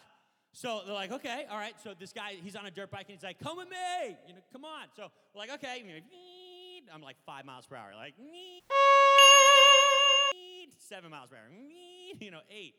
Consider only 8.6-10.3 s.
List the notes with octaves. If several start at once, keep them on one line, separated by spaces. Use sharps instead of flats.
C#5
F7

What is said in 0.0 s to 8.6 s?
so they're like, okay, all right. So this guy, he's on a dirt bike, and he's like, come with me, you know, come on. So we're like, okay. I'm like five miles per hour, like